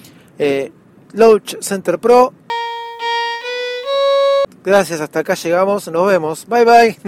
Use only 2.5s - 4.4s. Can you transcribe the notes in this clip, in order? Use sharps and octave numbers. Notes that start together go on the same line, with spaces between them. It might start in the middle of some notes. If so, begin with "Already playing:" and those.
Already playing: A#4
A#4
B4
C#5